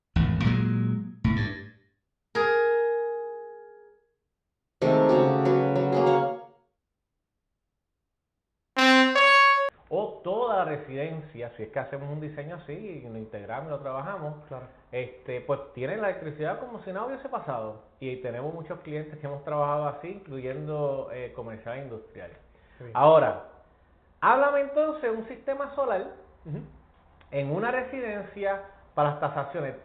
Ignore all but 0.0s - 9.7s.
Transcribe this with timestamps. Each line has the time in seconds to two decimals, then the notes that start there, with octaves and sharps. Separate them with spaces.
0.16 G#1 E2 A2
0.44 A#2 F#3 G#3
1.24 A2
1.36 G2
2.35 G#4 A#4
4.82 C3 D#3 G#3 A3
5.09 C#3 F#4 G4
5.45 F#3 B4
5.75 F#3
5.92 A#3 C#4 G#4
6.06 C#5 F5 F#5
8.77 C4
9.16 C#5